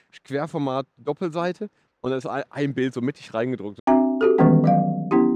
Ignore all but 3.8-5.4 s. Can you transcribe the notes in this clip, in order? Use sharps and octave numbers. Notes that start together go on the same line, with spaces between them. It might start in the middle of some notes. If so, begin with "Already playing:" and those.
C4 D4 F#4 E5 A#5
F#4 G4 A4
D#3 E3 G3 G#3 B3 C#4
F#3 D#5 F5
B3 C#4 E4 G4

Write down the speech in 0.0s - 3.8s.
Querformat Doppelseite und dann ist ein, Bild so mittig reingedruckt.